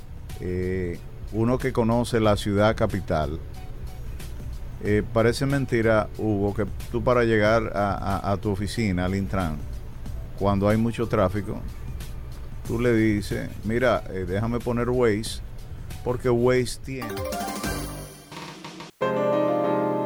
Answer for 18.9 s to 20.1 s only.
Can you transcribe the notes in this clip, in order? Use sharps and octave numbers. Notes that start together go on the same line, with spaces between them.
C3 F3 G#3 C5
D4
D#4
F4
C3 F3 G#3 D#4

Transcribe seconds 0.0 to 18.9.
eh, uno que conoce la ciudad capital, parece mentira, Hugo, que tú para llegar a, a- tu oficina, al Intran, cuando hay mucho tráfico, tú le dices, mira, déjame poner Waze, porque Waze tiene...